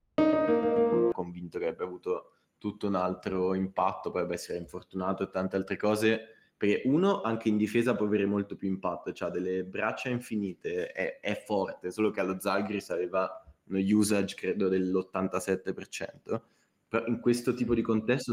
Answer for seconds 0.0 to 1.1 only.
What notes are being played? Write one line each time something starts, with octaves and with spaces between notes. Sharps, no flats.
D#4
D#4
A#3
A#3
A#3
F3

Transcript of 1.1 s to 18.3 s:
convinto che avrebbe avuto tutto un altro impatto, poi si era infortunato e tante altre cose. Perché uno, anche in difesa può avere molto più impatto, cioè delle braccia infinite, è, è forte, solo che allo Zalgiris aveva uno usage, credo, dell'87%. Però in questo tipo di contesto,